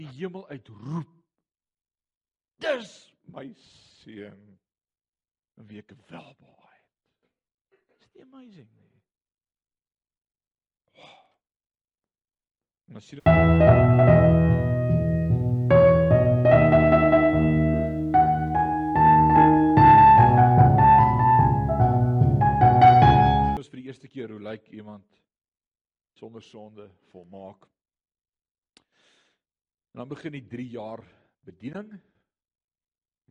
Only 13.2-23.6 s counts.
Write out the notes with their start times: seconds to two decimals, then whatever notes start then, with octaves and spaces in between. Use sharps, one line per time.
13.26 E2 E5
13.60 D#5
13.67 B2 E5
13.99 E5
14.07 E2 D#5
14.49 B2
14.89 E2
15.30 B2
15.70 E2 C#5
16.10 B2 D#5
16.45 D#5
16.51 D#2 E5
16.72 E5
16.92 D#3 E5
17.12 E5
17.33 D#2
17.73 D#3
18.14 D#2 F#5
18.54 D#3 G#5
18.95 D#2 A5
19.30 A5
19.36 D#3 G#5
19.77 C#2 A5
19.98 A5
20.17 B2 G#5
20.38 F#5
20.58 C#2 F#5
20.78 A5
20.98 B2 B5
21.19 A5
21.39 C#2 G#5
21.69 E5
21.79 B2 F#5
22.21 C#2
22.41 G#5
22.61 B2 F#5
22.82 F#5
23.02 C#2 G#5